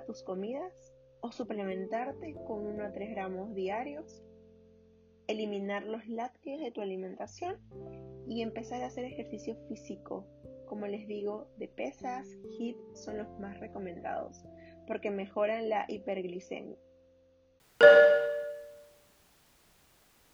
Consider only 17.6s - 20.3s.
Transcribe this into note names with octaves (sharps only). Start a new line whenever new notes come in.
A#4 D5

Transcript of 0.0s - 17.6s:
tus comidas o suplementarte con 1 a 3 gramos diarios, eliminar los lácteos de tu alimentación y empezar a hacer ejercicio físico como les digo, de pesas, HIIT son los más recomendados porque mejoran la hiperglicemia.